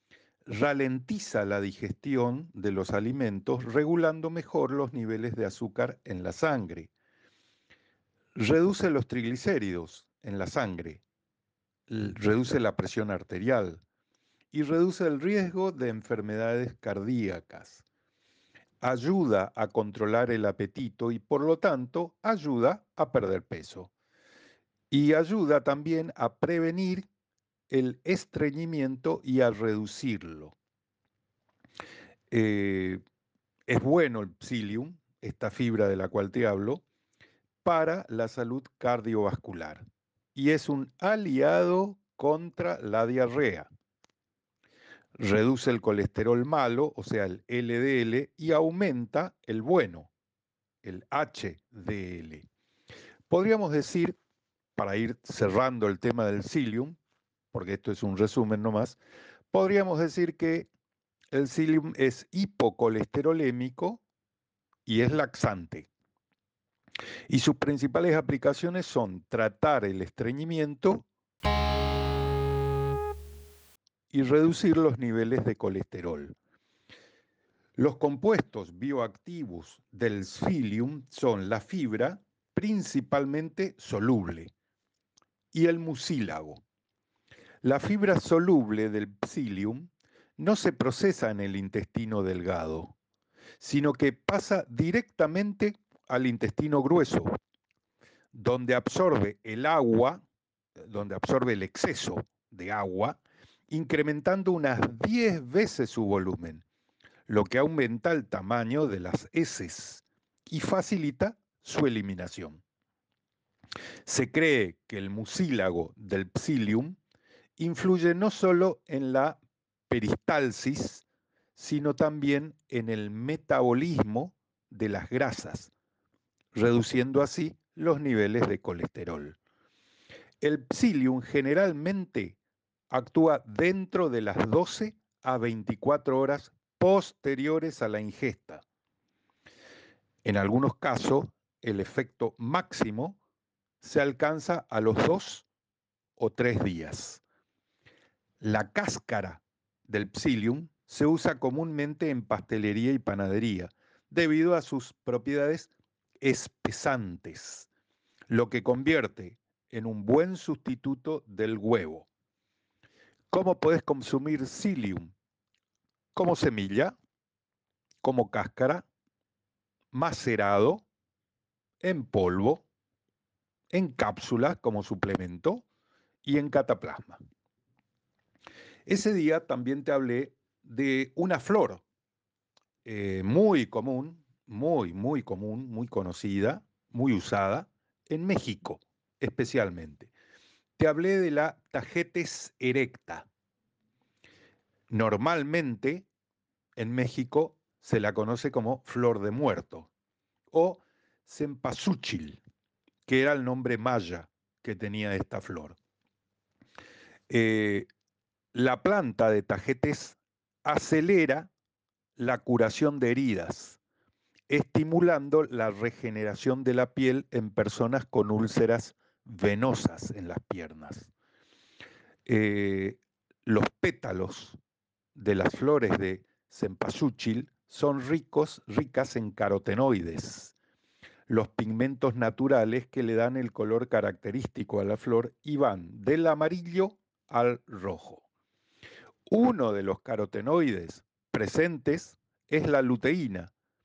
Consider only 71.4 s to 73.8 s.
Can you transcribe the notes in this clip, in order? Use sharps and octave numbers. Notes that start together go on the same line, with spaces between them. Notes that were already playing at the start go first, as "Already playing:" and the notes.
D2 C#3 G#3 G#4 F#5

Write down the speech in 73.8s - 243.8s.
y reducir los niveles de colesterol. Los compuestos bioactivos del psyllium son la fibra, principalmente soluble, y el mucílago. La fibra soluble del psyllium no se procesa en el intestino delgado, sino que pasa directamente al intestino grueso, donde absorbe el agua, donde absorbe el exceso de agua, incrementando unas 10 veces su volumen, lo que aumenta el tamaño de las heces y facilita su eliminación. Se cree que el mucílago del psyllium influye no solo en la peristalsis, sino también en el metabolismo de las grasas, reduciendo así los niveles de colesterol. El psyllium generalmente actúa dentro de las 12 a 24 horas posteriores a la ingesta. En algunos casos, el efecto máximo se alcanza a los dos o tres días. La cáscara del psyllium se usa comúnmente en pastelería y panadería debido a sus propiedades espesantes. lo que convierte en un buen sustituto del huevo. ¿Cómo puedes consumir psyllium? Como semilla, como cáscara, macerado, en polvo, en cápsulas como suplemento y en cataplasma. Ese día también te hablé de una flor eh, muy común, muy, muy común, muy conocida, muy usada en México especialmente. Te hablé de la tagetes erecta. Normalmente en México se la conoce como flor de muerto o cempasúchil, que era el nombre maya que tenía esta flor. Eh, la planta de tajetes acelera la curación de heridas, estimulando la regeneración de la piel en personas con úlceras venosas en las piernas. Eh, los pétalos de las flores de cempasúchil son ricos, ricas en carotenoides, los pigmentos naturales que le dan el color característico a la flor y van del amarillo al rojo. Uno de los carotenoides presentes es la luteína,